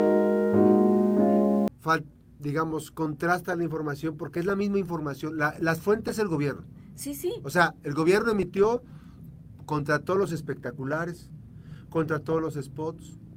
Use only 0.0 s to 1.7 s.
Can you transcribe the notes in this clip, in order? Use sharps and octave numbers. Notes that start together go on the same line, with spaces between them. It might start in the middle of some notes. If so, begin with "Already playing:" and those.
Already playing: G#3 D#4 F#4 A#4
A#2 G#3 D#4 F#4
G#3 C#4 F4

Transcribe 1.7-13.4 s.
digamos, contrasta la información porque es la misma información. las fuentes del gobierno. Sí, sí. O sea, el gobierno emitió contra todos los espectaculares, contra todos los spots,